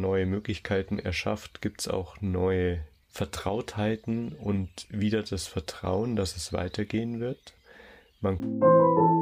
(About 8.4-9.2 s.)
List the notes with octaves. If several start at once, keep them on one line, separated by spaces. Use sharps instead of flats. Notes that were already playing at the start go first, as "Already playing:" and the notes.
Already playing: A2 C4
E3 C5 C6
B4 B5
E3 A4 A5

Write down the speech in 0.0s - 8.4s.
neue Möglichkeiten erschafft, gibt's auch neue Vertrautheiten und wieder das Vertrauen, dass es weitergehen wird. Man